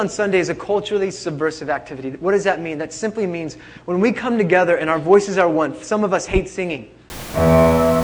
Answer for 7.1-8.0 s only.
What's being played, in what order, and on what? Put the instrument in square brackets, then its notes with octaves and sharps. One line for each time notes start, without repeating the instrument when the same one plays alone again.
[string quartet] E2 [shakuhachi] E5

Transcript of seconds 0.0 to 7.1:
on Sunday is a culturally subversive activity. What does that mean? That simply means when we come together and our voices are one, some of us hate singing.